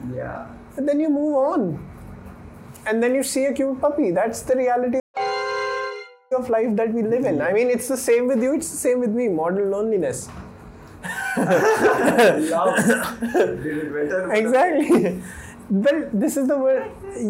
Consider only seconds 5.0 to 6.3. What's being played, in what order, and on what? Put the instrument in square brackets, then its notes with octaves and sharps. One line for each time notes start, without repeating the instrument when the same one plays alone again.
[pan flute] G#4 [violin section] B4 F6 C7 [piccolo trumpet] C5 [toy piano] G5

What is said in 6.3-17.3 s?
of life that we live in. I mean it's the same with you it's the same with me. Modern loneliness. Love. Did it better. exactly. But this is the word.